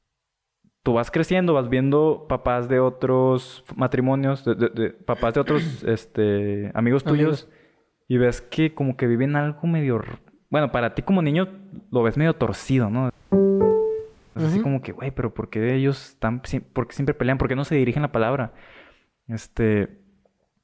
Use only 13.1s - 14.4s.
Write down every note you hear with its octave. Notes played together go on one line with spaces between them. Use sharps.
G3
A4